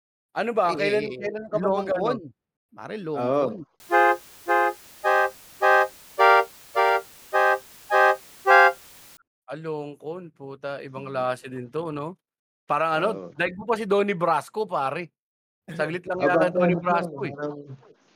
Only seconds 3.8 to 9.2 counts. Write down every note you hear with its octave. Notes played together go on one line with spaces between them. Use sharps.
F4 G#4 C5
F4 G#4 C5
G4 C5 D#5 G#5
G4 C5 D#5 G#5
G4 A#4 D5 F5
G4 A#4 D5 F5
G4 C5 D#5 G#5
G4 C5 D#5 G#5
G4 C5 F5 G#5